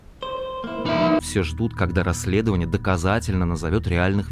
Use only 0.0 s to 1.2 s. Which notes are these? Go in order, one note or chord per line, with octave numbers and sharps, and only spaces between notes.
C5
A#3 E4
F3 A#3 D#4 B4 E5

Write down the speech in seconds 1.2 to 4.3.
все ждут, когда расследование доказательно назовет реальных